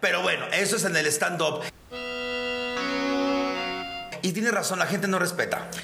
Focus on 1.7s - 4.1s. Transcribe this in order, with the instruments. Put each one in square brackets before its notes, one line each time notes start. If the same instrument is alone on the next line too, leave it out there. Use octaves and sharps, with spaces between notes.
[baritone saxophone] B3 [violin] E5 F6
[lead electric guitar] F#3 [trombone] C#4
[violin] F5